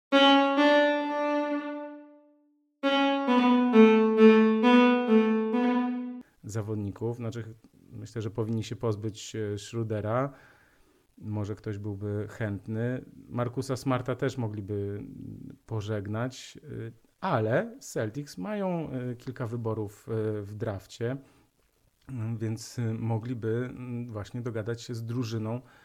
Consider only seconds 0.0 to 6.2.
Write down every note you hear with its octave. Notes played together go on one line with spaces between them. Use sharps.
C#4
D4
D4
C#4
B3
A3
A3
B3
A3
B3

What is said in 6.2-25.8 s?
zawodników. Znaczy, myślę, że powinni się pozbyć e, Schrudera. Może ktoś byłby chętny. Markusa Smarta też mogliby pożegnać, e, ale Celtics mają e, kilka wyborów w drafcie więc y, mogliby mm, właśnie dogadać się z drużyną,